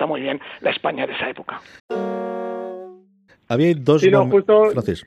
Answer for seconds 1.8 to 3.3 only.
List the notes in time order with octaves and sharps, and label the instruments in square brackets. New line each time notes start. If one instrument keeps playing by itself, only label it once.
[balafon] G3 A4 [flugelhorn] A#3 [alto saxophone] F#4 [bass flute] C#5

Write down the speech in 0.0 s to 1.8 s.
muy bien la España de esa época.